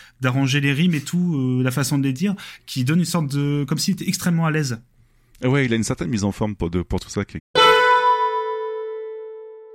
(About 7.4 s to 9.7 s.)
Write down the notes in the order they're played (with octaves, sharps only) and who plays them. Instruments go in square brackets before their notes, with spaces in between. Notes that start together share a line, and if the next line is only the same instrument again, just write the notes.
[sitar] A4 B4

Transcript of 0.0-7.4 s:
d'arranger les rimes et tout, euh, la façon de les dire, qui donne une sorte de, comme s'il était extrêmement à l'aise. Ouais, il a une certaine mise en forme pour, de, pour tout ça qui, est-